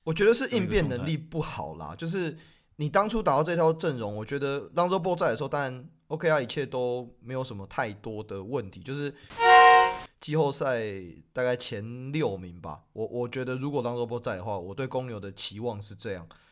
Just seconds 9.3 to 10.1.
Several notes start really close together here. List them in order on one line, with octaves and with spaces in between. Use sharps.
A#4 F#4 C5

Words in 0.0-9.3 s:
我觉得是应变能力不好啦。就是 你当初打到这套阵容，我觉得 Lonzo Ball 在的时候，当然。OK 啊，一切都没有什么太多的问题，就是